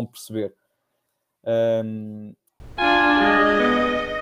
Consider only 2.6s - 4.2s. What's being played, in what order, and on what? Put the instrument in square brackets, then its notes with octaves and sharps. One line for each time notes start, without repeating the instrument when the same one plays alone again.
[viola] D4 F4 [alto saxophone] G#5
[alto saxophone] G#3 [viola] D#5
[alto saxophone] B3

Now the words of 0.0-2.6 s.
perceber. Um,